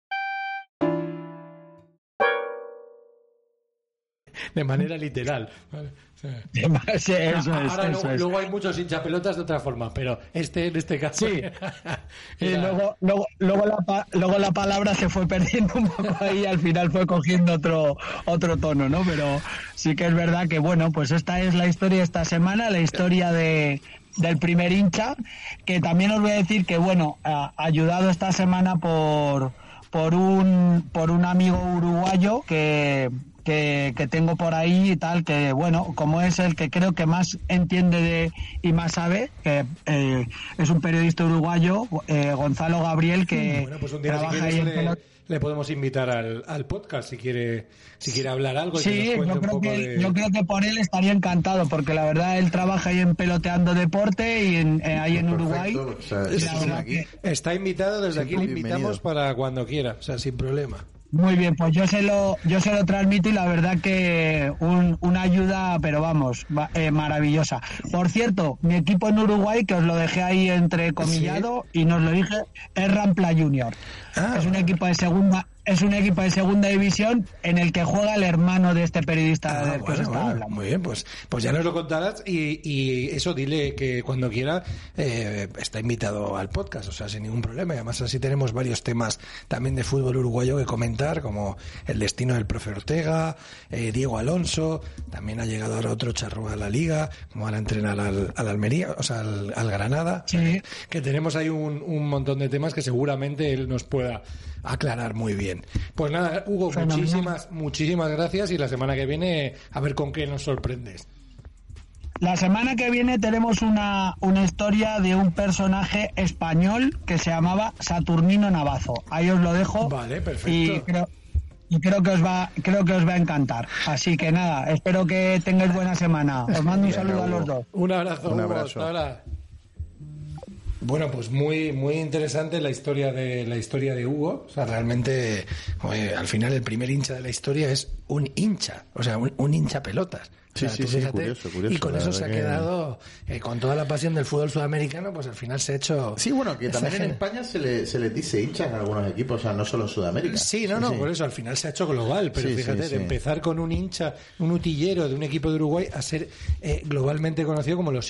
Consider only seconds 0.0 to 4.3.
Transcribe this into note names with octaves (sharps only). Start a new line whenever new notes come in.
G5
E3 D4 E4 F4
A#4 B4 C#5 D5 G5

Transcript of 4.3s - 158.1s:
de manera literal. ¿vale? luego hay muchos hinchapelotas de otra forma, pero este en este caso. Sí. y luego, luego, luego, la, luego la palabra se fue perdiendo un poco ahí y al final fue cogiendo otro, otro tono, ¿no? Pero sí que es verdad que, bueno, pues esta es la historia de esta semana, la historia de, del primer hincha, que también os voy a decir que, bueno, ha ayudado esta semana por, por un, por un amigo uruguayo que, que, que, tengo por ahí y tal, que bueno, como es el que creo que más entiende de y más sabe, que eh, es un periodista uruguayo, eh, Gonzalo Gabriel, que bueno, pues un día trabaja ahí le, le, podemos invitar al, al, podcast si quiere si quiere hablar algo. sí, yo, creo que, yo creo que por él estaría encantado, porque la verdad él trabaja ahí en peloteando deporte y en, eh, ahí en Uruguay. Está invitado, desde aquí le invitamos para cuando quiera, o sea, sin problema. Muy bien, pues yo se lo, yo se lo transmito y la verdad que un, una ayuda, pero vamos, eh, maravillosa. Por cierto, mi equipo en Uruguay, que os lo dejé ahí entre comillado y nos lo dije, es Rampla Junior. Ah, es un equipo de segunda, bomba es un equipo de segunda división en el que juega el hermano de este periodista ah, que os estaba hablando. Muy bien, pues, pues ya nos lo contarás y, y eso dile que cuando quiera eh, está invitado al podcast, o sea, sin ningún problema. Y además así tenemos varios temas también de fútbol uruguayo que comentar, como el destino del profe Ortega, eh, Diego Alonso, también ha llegado ahora otro charro a la liga, como van a entrenar al, al Almería, o sea, al, al Granada. Sí. Que tenemos ahí un, un montón de temas que seguramente él nos pueda aclarar muy bien. Pues nada, Hugo, muchísimas, muchísimas gracias y la semana que viene a ver con qué nos sorprendes. La semana que viene tenemos una, una historia de un personaje español que se llamaba Saturnino Navazo. Ahí os lo dejo. Vale, perfecto. Y creo, y creo que os va creo que os va a encantar así que nada espero que tengáis buena semana os mando un saludo a los dos un abrazo un abrazo Hugo, bueno, pues muy muy interesante la historia de la historia de Hugo. O sea, realmente, al final el primer hincha de la historia es un hincha, o sea, un hincha pelotas. Sí, sí, sí, curioso, curioso, Y con eso se ha quedado, eh, con toda la pasión del fútbol sudamericano, pues al final se ha hecho... Sí, bueno, que también en España se, le, se les dice hinchas en algunos equipos, o sea, no solo en Sudamérica. Sí, no, no, por eso al final se ha hecho global, pero fíjate, de empezar con un hincha, un utillero de un equipo de Uruguay a ser eh, globalmente conocido como los